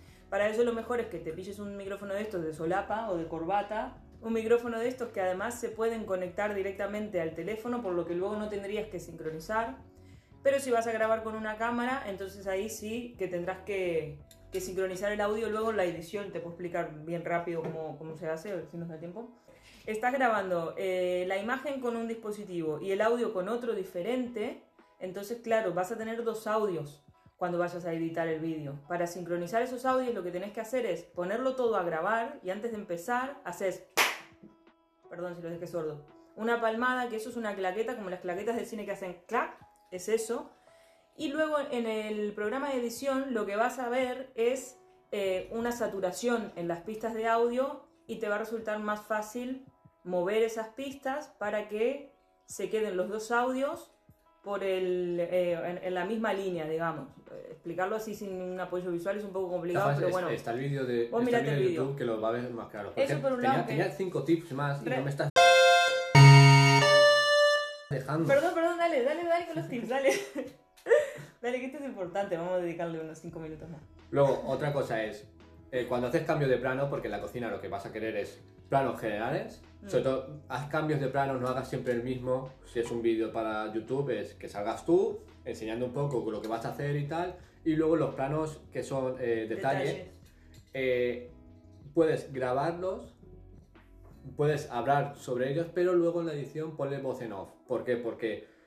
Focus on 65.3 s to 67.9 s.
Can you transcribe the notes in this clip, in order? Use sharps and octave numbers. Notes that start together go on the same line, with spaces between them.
C5 F5
C#3 A#5 C#7
D5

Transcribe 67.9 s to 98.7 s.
dejando. Perdón, perdón, dale, dale, dale con los tips, dale. dale, que esto es importante, vamos a dedicarle unos 5 minutos más. Luego, otra cosa es, eh, cuando haces cambio de plano, porque en la cocina lo que vas a querer es planos generales, Mm. sobre todo, haz cambios de plano, no hagas siempre el mismo. Si es un vídeo para YouTube, es que salgas tú, enseñando un poco lo que vas a hacer y tal, y luego los planos que son eh, detalle, Detalles. eh, puedes grabarlos, puedes hablar sobre ellos, pero luego en la edición ponle voz en off. ¿Por qué? Porque